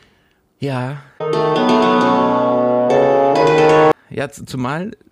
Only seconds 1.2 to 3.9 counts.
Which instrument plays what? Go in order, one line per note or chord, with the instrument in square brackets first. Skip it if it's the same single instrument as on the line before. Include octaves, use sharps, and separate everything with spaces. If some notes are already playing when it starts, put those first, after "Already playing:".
Already playing: [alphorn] D#3 [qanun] D#4 A4
[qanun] A3
[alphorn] F#3 [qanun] B3
[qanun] A3
B3
[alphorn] B2 [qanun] C#4
[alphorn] C#3 [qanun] A4
[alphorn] D#3 [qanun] B4
[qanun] B4
A4
C#5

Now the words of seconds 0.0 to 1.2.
Ja,